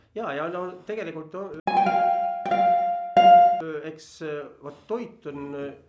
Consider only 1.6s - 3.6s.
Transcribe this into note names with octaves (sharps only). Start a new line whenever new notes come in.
G#5
G5
F5
G5
F5
F5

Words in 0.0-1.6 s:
ja, ja no tegelikult